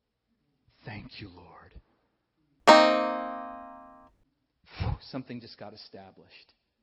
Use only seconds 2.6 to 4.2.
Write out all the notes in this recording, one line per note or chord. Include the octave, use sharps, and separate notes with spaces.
A#3 C4 D#4